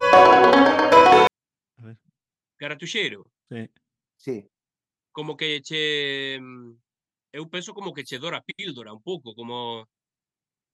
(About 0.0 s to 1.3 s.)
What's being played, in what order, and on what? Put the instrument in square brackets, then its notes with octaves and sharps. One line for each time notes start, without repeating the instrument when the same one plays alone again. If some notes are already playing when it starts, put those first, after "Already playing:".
Already playing: [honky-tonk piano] B4 C#5
[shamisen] F#4 [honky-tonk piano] C#5
[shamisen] E4
F#4
B3
C#4
D#4
D#4
[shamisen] E4 [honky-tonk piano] B4
[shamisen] F#4
[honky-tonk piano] A4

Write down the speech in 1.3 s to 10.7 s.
A ver. Caratuxeiro? Sí. Sí. Como que che... Mm, Eu penso como que che dora píldora un pouco, como...